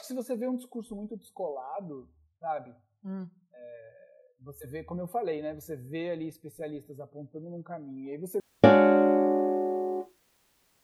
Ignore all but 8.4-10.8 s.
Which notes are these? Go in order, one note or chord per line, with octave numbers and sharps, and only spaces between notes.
G#3 D4 F#4 C#5 D5 F5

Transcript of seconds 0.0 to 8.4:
que se você vê um discurso muito descolado, sabe? Hum. É, você vê, como eu falei, né? Você vê ali especialistas apontando num caminho, e aí você